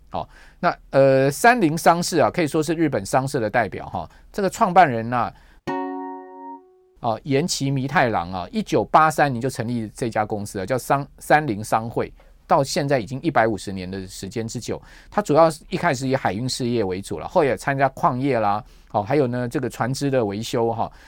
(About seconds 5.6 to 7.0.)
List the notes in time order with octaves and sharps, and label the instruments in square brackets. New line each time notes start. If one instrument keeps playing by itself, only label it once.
[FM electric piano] C#4 A#5 [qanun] F#4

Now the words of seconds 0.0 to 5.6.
好，那呃，三菱商事啊，可以说是日本商社的代表，哈。这个创办人呢、啊。